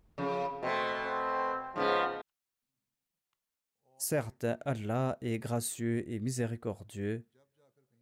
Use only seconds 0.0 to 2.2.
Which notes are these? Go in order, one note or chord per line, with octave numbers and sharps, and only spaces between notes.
F2 C#3
B2 A3 C4
C4
G#2 C#3 F3 B3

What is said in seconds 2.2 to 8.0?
Certes, Allah est gracieux et miséricordieux,